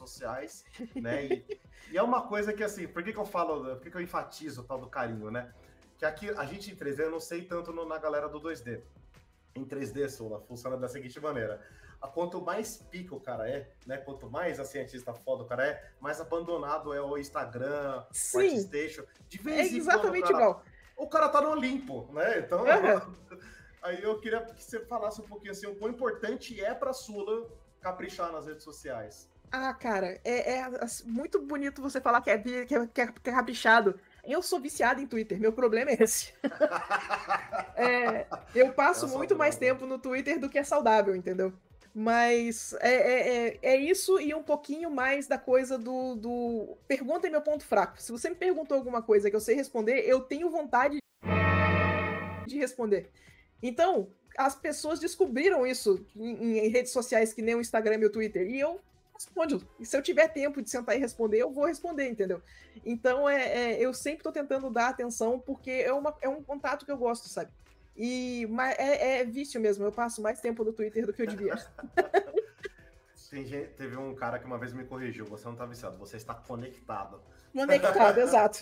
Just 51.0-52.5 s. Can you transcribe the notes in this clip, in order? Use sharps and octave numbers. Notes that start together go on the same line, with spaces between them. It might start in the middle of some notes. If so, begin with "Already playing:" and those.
F#2 E3 A3 A4 D#5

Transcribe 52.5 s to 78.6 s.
de responder. Então, as pessoas descobriram isso em, em redes sociais que nem o Instagram e o Twitter. E eu respondo. E se eu tiver tempo de sentar e responder, eu vou responder, entendeu? Então, é, é eu sempre estou tentando dar atenção, porque é, uma, é um contato que eu gosto, sabe? E mas é, é vício mesmo, eu passo mais tempo no Twitter do que eu devia. Gente, teve um cara que uma vez me corrigiu, você não está viciado, você está conectado. Conectado, exato.